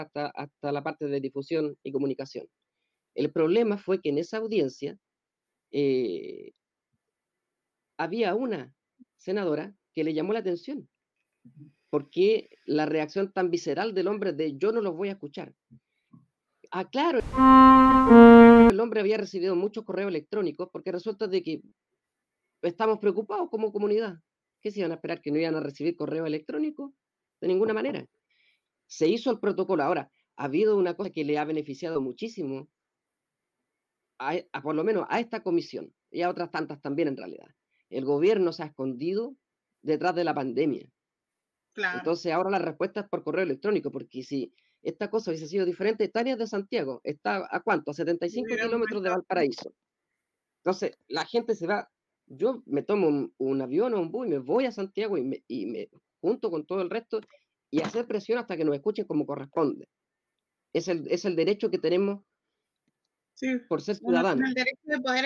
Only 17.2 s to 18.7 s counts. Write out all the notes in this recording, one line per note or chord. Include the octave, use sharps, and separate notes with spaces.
C4
A#3